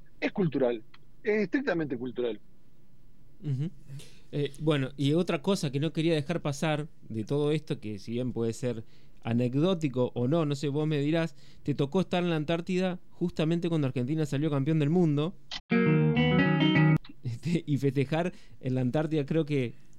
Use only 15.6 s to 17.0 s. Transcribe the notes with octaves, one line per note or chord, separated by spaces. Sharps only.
F#3 A#3
D#3
D#2
D#2 B3
F#3
C#4
D#3
F#3 D#4
D#3 C#4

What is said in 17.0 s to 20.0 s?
este, y festejar en la Antártida creo que